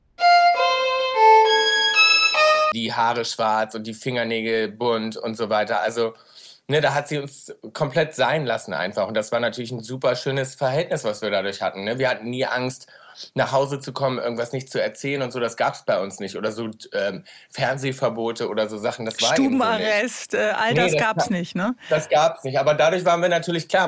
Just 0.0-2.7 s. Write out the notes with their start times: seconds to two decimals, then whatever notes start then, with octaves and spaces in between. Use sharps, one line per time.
0.20 F5
0.56 C5
1.15 A4
1.47 G#6
1.96 E6
2.37 D#5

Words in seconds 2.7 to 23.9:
die Haare schwarz und die Fingernägel bunt und so weiter. Also ne, da hat sie uns komplett sein lassen einfach. Und das war natürlich ein super schönes Verhältnis, was wir dadurch hatten. Ne? Wir hatten nie Angst, nach Hause zu kommen, irgendwas nicht zu erzählen und so, das gab es bei uns nicht. Oder so ähm, Fernsehverbote oder so Sachen, das war Stubenarrest, äh, all das, nee, das gab es nicht, ne? Das gab es nicht. Aber dadurch waren wir natürlich klar.